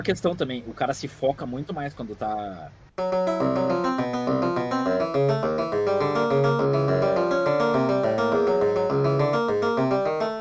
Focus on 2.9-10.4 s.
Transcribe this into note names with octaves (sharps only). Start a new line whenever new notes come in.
F#3
F#3
E4
C2
F#3
F3
C4
B2
B3
C2
F3
B2
C4
F#2
E3
C#3
A3
D#2
E3
G#2
G3
D3
A#3
C#3
A#3
C#2
E3
F#2
G3
F3
C#4
D3
A#3
C3
G3
A2
A#3
E2
F#3
G#2
F#3
C#2
E3
D3
A#3
G#2
A#3
C3
G3
D#3
A3